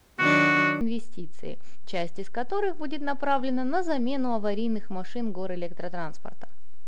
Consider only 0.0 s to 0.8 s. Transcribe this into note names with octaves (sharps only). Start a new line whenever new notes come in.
D#3 F#3 D4 F#4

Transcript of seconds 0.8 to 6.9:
инвестиции, часть из которых будет направлена на замену аварийных машин горэлектротранспорта.